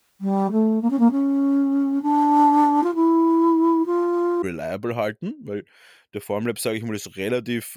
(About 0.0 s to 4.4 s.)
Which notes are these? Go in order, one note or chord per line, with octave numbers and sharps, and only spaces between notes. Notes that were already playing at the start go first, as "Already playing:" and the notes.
G3
A3
A#3
C#4
A#3
C#4
D4
F4
E4
F4